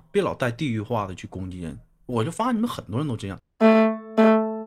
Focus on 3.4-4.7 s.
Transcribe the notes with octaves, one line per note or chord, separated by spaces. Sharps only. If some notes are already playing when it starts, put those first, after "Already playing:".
A3
A3